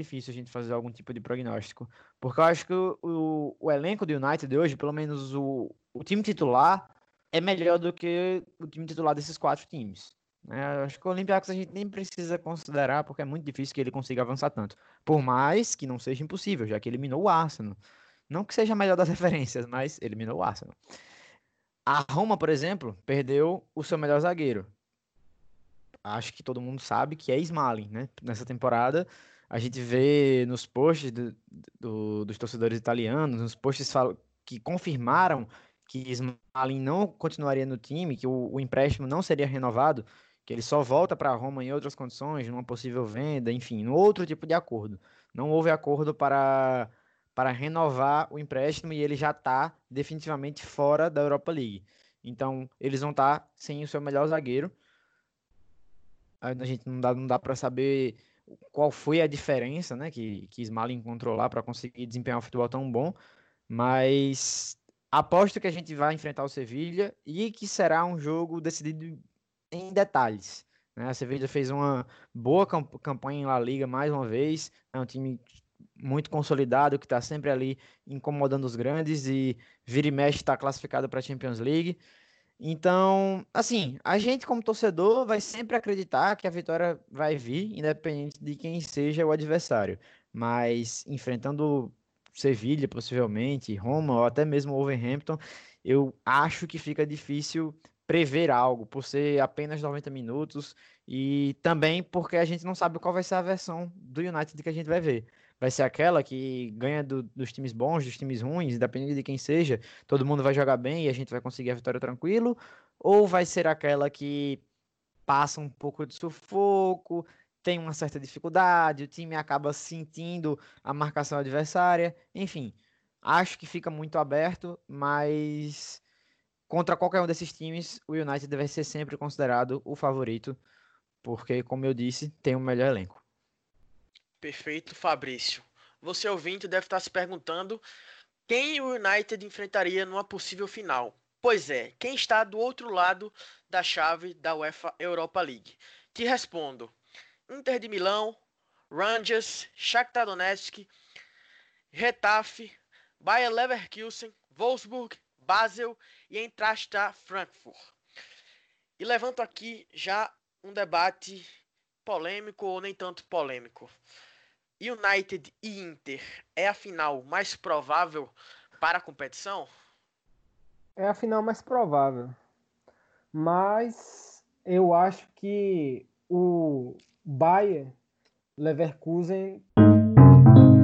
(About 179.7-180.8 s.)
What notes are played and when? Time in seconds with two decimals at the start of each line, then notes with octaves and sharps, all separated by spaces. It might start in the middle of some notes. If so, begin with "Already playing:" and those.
179.77 G#2 A3
180.17 F#2 C3
180.46 A2
180.56 G#2 C4